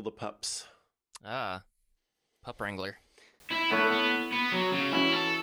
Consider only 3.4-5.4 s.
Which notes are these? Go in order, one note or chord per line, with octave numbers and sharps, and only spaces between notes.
E4
A3 B3 E4 C#5
B3
B3
F#3
C#3
E3 C#4 E4 F#4 C#5
A4